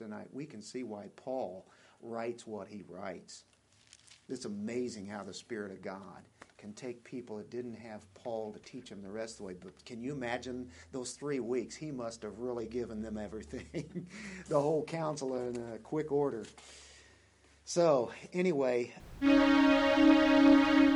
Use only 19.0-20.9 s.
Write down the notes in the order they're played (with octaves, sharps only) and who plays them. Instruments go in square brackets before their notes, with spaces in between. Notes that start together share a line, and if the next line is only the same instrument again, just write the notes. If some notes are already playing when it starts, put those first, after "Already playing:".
[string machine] C#4 D#4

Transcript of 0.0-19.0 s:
tonight, we can see why Paul writes what he writes. It's amazing how the Spirit of God can take people that didn't have Paul to teach them the rest of the way. But can you imagine those three weeks? He must have really given them everything, the whole counsel in a quick order. So, anyway,